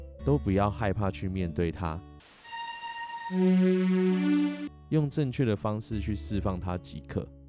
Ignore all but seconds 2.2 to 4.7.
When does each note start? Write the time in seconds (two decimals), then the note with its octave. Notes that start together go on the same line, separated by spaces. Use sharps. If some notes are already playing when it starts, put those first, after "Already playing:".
2.42 A#5
3.28 F#3
4.08 D4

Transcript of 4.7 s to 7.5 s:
用正确的方式去释放它即可，